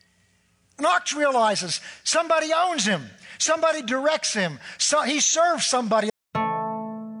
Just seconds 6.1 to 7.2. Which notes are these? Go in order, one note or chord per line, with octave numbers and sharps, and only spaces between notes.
A3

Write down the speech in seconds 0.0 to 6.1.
An ox realizes somebody owns him, somebody directs him, so he serves somebody.